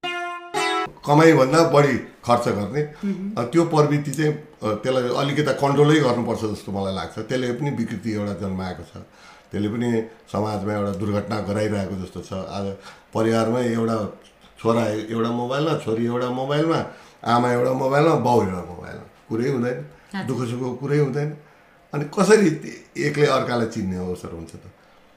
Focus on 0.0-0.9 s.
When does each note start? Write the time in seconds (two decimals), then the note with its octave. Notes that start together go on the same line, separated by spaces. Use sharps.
0.03 F4
0.54 E4 F#4 G#4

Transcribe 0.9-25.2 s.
कमाइभन्दा बढी खर्च गर्ने। त्यो प्रवृत्ति चाहिँ त्यसलाई अलिकति कन्ट्रोलै गर्नुपर्छ जस्तो मलाई लाग्छ। त्यसले पनि विकृति एउटा जन्माएको छ। त्यसले पनि समाजमा एउटा दुर्घटना गराइरहेको जस्तो छ। आज परिवारमै एउटा छोरा एउटा मोबाइलमा छोरी एउटा मोबाइलमा आमा एउटा मोबाइलमा बाउ एउटा मोबाइलमा। कुरै हुँदैन। दुःख सुखको कुरै हुँदैन। अनि कसरी एकले अर्कालाई चिन्ने अवसर हुन्छ त?